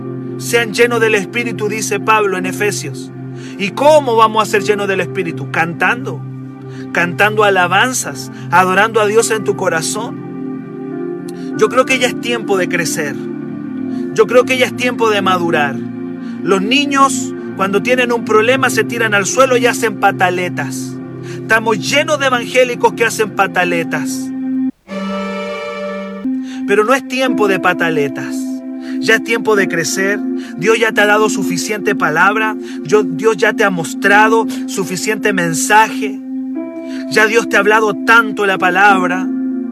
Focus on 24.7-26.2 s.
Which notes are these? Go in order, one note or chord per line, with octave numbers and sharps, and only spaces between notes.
G3 A4 A#4 D5